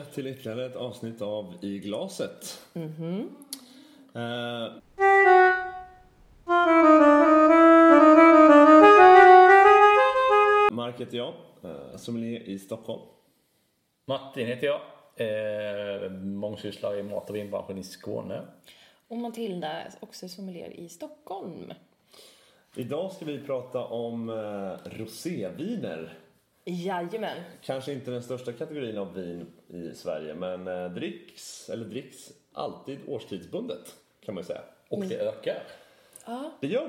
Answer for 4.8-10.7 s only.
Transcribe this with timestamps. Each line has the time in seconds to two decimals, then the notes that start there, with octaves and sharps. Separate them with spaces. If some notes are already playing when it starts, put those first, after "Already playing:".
5.00 G4
5.25 F#4
6.49 F4
6.65 E4
6.82 D#4
6.99 D4
7.19 E4
7.24 D#4
7.48 E4
7.90 D4
7.98 D#4
8.15 E4
8.31 D#4
8.48 D4
8.64 D#4
8.82 G#4
8.98 F#4
9.15 G4
9.23 F#4
9.48 G4
9.64 G#4
9.81 G#4
9.97 C5
10.14 C5
10.30 G#4
10.47 G#4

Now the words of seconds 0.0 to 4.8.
till ytterligare ett avsnitt av I glaset. Mhm. Eh,